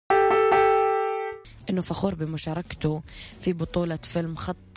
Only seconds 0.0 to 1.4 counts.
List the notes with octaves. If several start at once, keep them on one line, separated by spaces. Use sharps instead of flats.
G4 A4
G4 A4
G4 A4